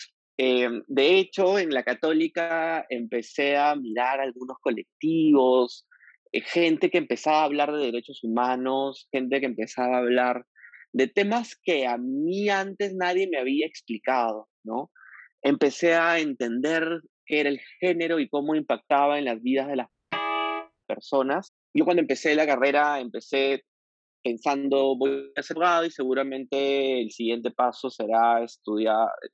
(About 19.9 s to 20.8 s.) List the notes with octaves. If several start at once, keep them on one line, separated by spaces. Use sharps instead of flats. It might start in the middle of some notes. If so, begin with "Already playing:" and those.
E4 G#4 D5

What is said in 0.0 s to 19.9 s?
Eh, de hecho, en la católica empecé a mirar algunos colectivos, gente que empezaba a hablar de derechos humanos, gente que empezaba a hablar de temas que a mí antes nadie me había explicado, ¿no? Empecé a entender qué era el género y cómo impactaba en las vidas de las